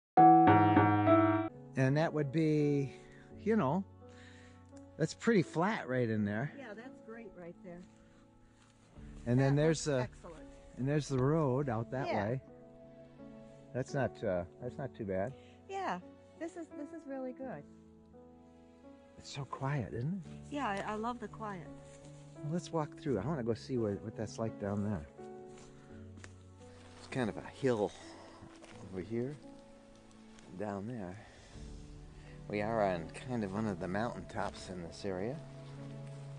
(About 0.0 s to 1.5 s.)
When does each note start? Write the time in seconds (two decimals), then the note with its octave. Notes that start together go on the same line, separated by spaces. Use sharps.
0.17 E3 F#5
0.47 G#2
0.76 G#2
1.07 E4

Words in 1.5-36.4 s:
And that would be, you know, that's pretty flat right in there. Yeah, that's great right there. And then there's uh, excellent. and there's the road out that Yeah. way. That's not uh, that's not too bad. Yeah, this is this is really good. It's so quiet, isn't it? Yeah, I, I love the quiet. Well, let's walk through. I want to go see what, what that's like down there. It's kind of a hill over here, down there. We are on kind of one of the mountain tops in this area.